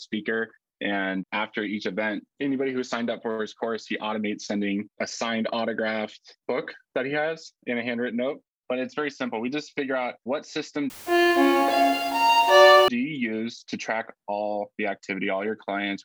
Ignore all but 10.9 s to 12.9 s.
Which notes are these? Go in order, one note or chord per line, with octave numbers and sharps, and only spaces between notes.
F4
C#4
F5
A#5
F#4 D5